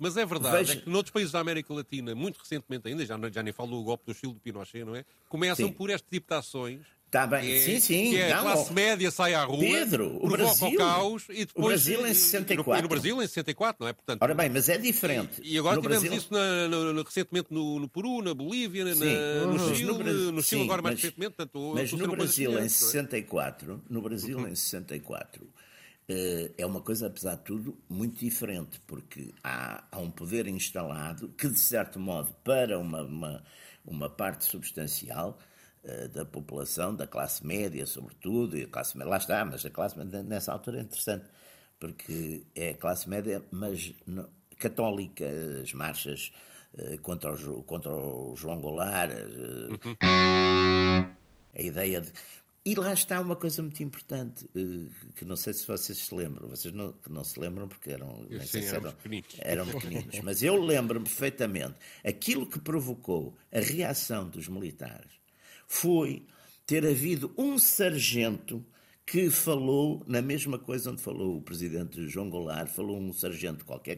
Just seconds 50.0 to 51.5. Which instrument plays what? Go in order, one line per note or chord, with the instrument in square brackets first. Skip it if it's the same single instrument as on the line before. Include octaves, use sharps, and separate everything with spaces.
[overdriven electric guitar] F#2 F#3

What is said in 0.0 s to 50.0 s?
Mas é verdade Veja... é que noutros países da América Latina, muito recentemente ainda, já, já nem falo do golpe do Chile do Pinochet, não é? Começam Sim. por este tipo de ações Está bem, é, sim, sim. Que é a classe média sai à rua, Pedro, o Brasil, o caos e depois... O Brasil em 64. E no, Brasil em 64, não é? Portanto, Ora bem, mas é diferente. E, e agora no tivemos Brasil... isso na, na, recentemente no, no, Peru, na Bolívia, na, no Chile, no, Brasil, no Chile sim, agora mais mas, recentemente. Portanto, mas no Brasil em 64, é? no Brasil uhum. em 64, eh, é uma coisa, apesar de tudo, muito diferente, porque há, há um poder instalado que, de certo modo, para uma, uma, uma parte substancial da população, da classe média, sobretudo, e a classe média, lá está, mas a classe média nessa altura é interessante, porque é a classe média, mas não, católica, as marchas uh, contra, o, contra o João Goulart, uh, uhum.